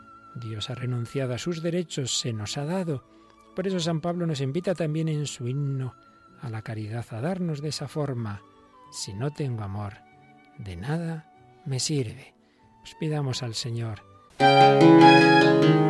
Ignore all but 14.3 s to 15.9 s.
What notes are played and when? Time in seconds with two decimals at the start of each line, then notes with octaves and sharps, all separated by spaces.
14.40 C#3 G5
14.61 G#3
14.81 E3
15.01 C#3 G#5
15.21 C#3
15.41 G#3
15.62 D#3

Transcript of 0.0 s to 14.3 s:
Dios ha renunciado a sus derechos, se nos ha dado. Por eso San Pablo nos invita también en su himno a la caridad a darnos de esa forma. Si no tengo amor, de nada me sirve. Pues pidamos al Señor